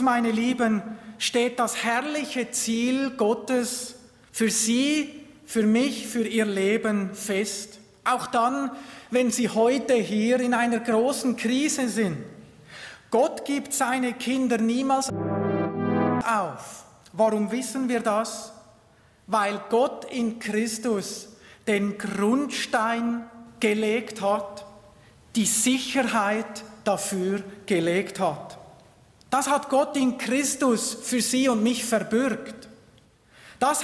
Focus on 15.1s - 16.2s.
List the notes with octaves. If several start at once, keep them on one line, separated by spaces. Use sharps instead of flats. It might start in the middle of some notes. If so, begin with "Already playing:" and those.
Already playing: G#2 E3 G3
G4
G#2 E3 G#3 B3 G4